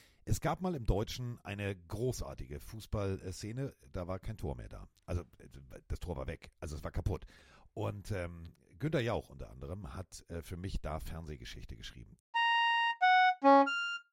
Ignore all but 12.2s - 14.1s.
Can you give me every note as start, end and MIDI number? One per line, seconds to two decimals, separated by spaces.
12.35 12.91 82
13.02 13.29 78
13.44 13.62 61
13.67 13.96 89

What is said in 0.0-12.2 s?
es gab mal im Deutschen eine großartige Fußballszene, da war kein Tor mehr da. Also das Tor war weg, also es war kaputt. Und ähm, Günter Jauch unter anderem hat äh, für mich da Fernsehgeschichte geschrieben.